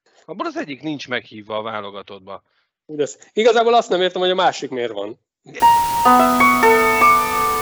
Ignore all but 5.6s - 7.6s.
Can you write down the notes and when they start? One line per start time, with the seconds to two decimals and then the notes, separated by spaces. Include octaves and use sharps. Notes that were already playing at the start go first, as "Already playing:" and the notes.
5.62 A#5
6.05 B3
6.19 E5
6.40 C#6
6.63 A4
7.01 D6